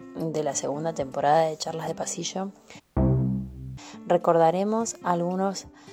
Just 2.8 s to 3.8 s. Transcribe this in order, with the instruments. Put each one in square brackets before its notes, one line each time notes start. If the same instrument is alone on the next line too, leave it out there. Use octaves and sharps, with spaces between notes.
[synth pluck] C2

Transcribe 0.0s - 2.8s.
de la segunda temporada de Charlas de Pasillo,